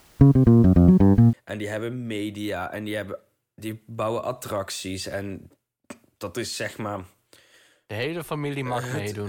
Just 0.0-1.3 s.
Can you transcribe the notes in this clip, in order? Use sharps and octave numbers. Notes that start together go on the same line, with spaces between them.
C#3
C3
A#2
F#2
F2
F#3
G2
A#2